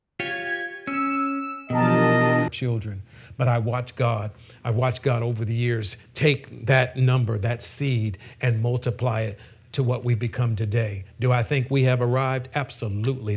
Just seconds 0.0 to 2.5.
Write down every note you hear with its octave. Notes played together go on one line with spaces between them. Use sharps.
F4 G4 C#5 G#6
C#4 E6
B2 E3 F3 D4 G4 A#4 D#5 A5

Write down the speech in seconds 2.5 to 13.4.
children. But I watched God. I watched God over the years take that number, that seed, and multiply it to what we become today. Do I think we have arrived? Absolutely